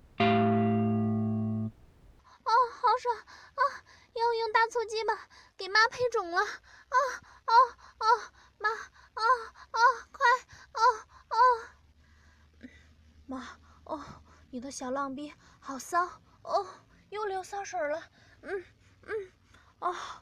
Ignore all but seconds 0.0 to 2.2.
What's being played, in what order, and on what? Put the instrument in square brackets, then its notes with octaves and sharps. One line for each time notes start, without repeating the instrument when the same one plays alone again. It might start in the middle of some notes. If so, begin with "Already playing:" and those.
[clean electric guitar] A2 G4 F5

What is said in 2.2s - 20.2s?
啊！好爽啊！要用大粗鸡巴给妈配种了啊啊啊！妈啊啊，快啊啊！妈哦。你的小浪逼好骚哦，又流骚水了。嗯嗯，哦，